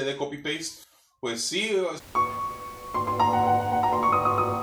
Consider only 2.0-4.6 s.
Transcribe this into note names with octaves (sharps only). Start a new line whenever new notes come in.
C#6
C6
C6
A#5
F#5
F#5
F#5
F#5
A#5
C6
C#6
D#6
D#6
D#6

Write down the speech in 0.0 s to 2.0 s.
le dé copy-paste, pues sí,